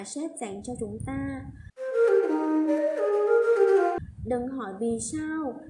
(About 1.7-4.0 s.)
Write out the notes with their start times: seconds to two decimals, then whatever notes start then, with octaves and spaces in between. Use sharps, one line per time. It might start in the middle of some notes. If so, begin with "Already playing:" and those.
1.78 C5
1.93 A#4
2.08 G4
2.23 F4
2.28 D#4
2.67 D5
2.77 D#5
2.87 D5
2.98 G#4
3.12 G#4
3.27 A#4
3.42 A#4
3.57 G4
3.67 G4
3.77 F4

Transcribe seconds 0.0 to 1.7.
sếp dành cho chúng ta.